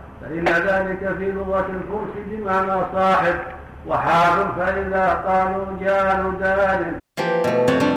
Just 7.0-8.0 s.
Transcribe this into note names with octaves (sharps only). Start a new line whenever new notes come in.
E3 F3 A#3 G4
B2 A3
F2 C3 C4 C#5 F#5 A5
G3 A3 D4 F#5